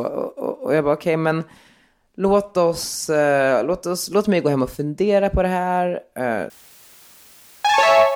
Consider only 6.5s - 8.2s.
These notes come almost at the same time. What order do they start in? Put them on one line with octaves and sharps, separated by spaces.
G#5 A5 C#6 C#5 E5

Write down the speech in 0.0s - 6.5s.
Och, och jag bara, okej, men låt oss, eh, låt oss, låt mig gå hem och fundera på det här, eh,